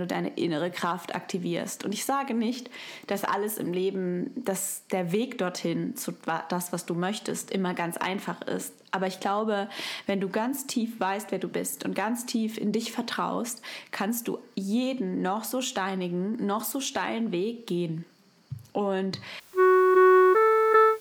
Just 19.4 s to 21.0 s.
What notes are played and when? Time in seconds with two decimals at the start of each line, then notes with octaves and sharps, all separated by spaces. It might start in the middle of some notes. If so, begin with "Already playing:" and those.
19.56 F#4
19.95 F#4
20.34 A4
20.74 A4